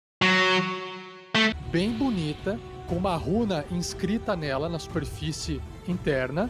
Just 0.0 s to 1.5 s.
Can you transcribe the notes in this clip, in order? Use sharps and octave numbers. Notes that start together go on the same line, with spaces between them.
F#3
A3